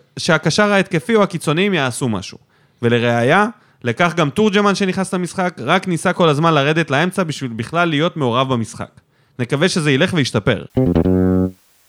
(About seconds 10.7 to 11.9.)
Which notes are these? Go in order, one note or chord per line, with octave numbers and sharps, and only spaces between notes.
C3
F2
E2
F#2